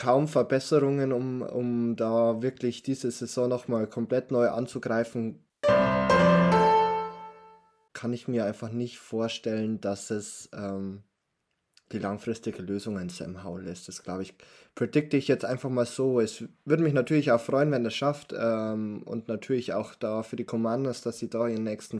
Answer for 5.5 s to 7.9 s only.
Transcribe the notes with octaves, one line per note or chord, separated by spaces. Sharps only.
D5
C2 C5
F2 C5
D5
C5
A4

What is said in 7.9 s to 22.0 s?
kann ich mir einfach nicht vorstellen, dass es ähm, die langfristige Lösung in Sam Howell ist. Das glaube ich, predikte ich jetzt einfach mal so. Es würde mich natürlich auch freuen, wenn er es schafft ähm, und natürlich auch da für die Commanders, dass sie da ihren nächsten